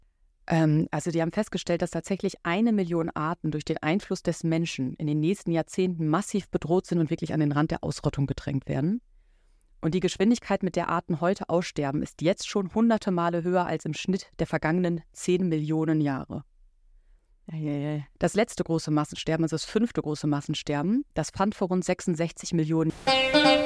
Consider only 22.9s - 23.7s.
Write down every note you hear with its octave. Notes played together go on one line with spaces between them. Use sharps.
C4
D4
C4